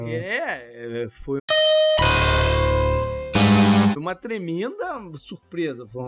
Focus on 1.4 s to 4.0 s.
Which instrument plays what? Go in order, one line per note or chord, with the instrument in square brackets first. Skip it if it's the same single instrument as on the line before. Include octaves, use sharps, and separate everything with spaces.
[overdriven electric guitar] D#5
[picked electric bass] D1 [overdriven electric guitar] C5 B5
[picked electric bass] G#2 [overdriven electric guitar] G3 B4